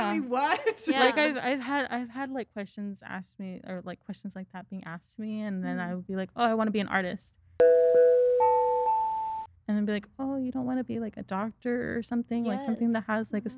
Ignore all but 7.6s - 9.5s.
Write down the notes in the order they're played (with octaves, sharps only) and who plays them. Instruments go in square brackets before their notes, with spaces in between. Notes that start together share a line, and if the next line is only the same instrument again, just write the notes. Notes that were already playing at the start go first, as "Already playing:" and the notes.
Already playing: [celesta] B4 E5
B4
A5
A5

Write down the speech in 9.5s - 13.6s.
and then be like, oh, you don't want to be like a doctor or something, like something that has like a Mhm.